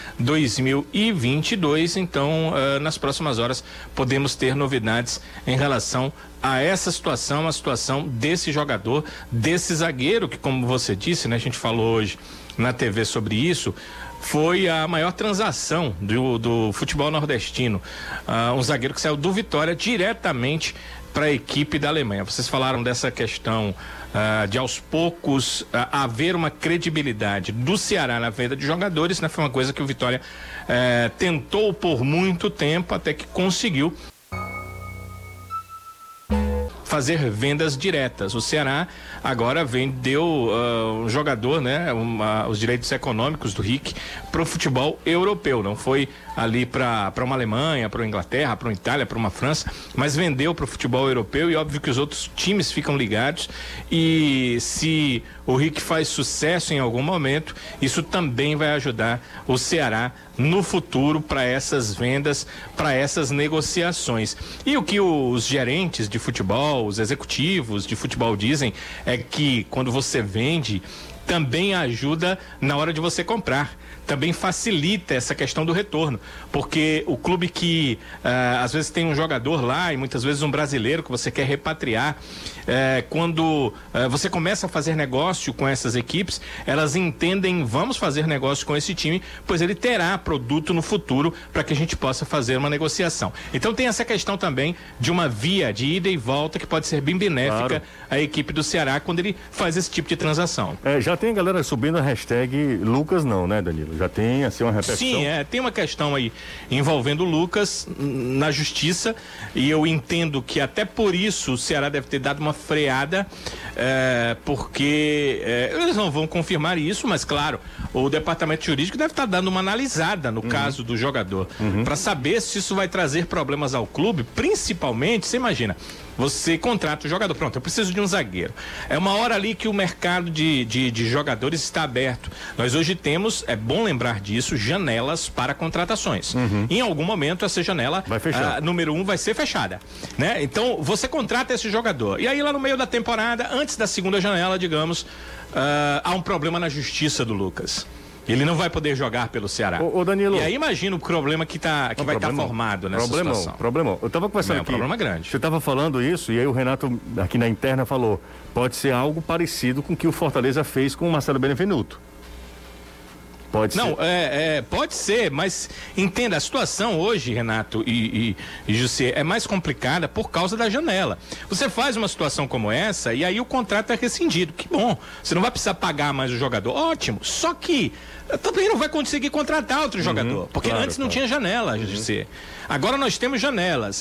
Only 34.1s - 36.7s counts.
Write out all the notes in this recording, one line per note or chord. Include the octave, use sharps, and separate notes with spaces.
B1 F#2 D#6 C#7
E6
D2 G#3 B4 A5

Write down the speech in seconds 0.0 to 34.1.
2022. Então, ah, nas próximas horas, podemos ter novidades em relação a essa situação, a situação desse jogador, desse zagueiro, que, como você disse, né, a gente falou hoje na TV sobre isso foi a maior transação do, do futebol nordestino. Uh, um zagueiro que saiu do Vitória diretamente para a equipe da Alemanha. Vocês falaram dessa questão uh, de aos poucos uh, haver uma credibilidade do Ceará na venda de jogadores, né? Foi uma coisa que o Vitória uh, tentou por muito tempo até que conseguiu